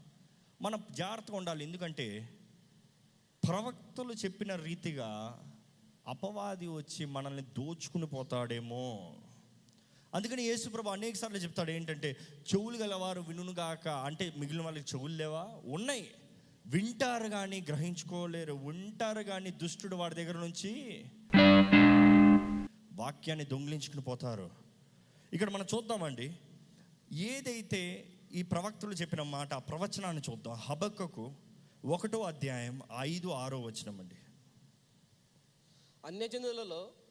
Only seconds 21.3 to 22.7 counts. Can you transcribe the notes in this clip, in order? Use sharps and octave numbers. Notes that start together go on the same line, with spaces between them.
G3 D4 D5
G#3 D4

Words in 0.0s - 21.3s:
మనం జాగ్రత్తగా ఉండాలి. ఎందుకంటే ప్రవక్తలు చెప్పిన రీతిగా అపవాది వచ్చి మనల్ని దోచుకుని పోతాడేమో. అందుకని యేసుప్రభు అనేక సార్లు చెప్తాడు ఏంటంటే చెవులు గలవారు వినుగాక అంటే మిగిలిన వాళ్ళకి చెవులు లేవా? ఉన్నాయి. వింటారు కానీ గ్రహించుకోలేరు. వింటారు కానీ దుష్టుడు వాడి దగ్గర నుంచి